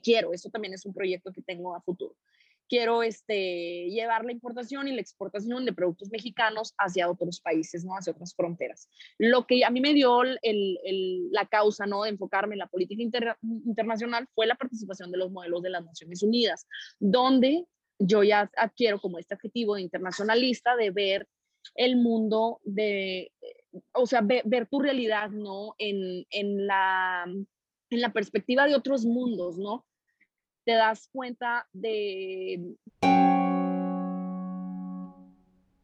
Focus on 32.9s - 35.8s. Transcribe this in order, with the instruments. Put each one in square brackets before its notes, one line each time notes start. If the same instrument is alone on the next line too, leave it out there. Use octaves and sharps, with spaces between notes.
[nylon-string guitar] F#3 C#4 C5 G5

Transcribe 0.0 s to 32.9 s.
quiero, eso también es un proyecto que tengo a futuro. Quiero este, llevar la importación y la exportación de productos mexicanos hacia otros países, ¿no? hacia otras fronteras. Lo que a mí me dio el, el, la causa ¿no? de enfocarme en la política inter, internacional fue la participación de los modelos de las Naciones Unidas, donde yo ya adquiero como este adjetivo de internacionalista de ver el mundo de, o sea, ver, tu realidad, ¿no? En, en la en la perspectiva de otros mundos, ¿no? Te das cuenta de,